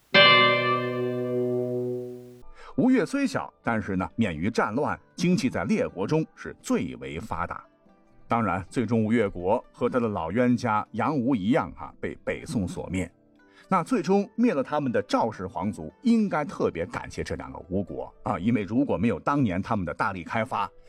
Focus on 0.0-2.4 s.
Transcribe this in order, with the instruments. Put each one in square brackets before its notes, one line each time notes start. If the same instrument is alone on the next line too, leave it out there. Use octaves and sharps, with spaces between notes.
[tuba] B2 [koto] C5 D5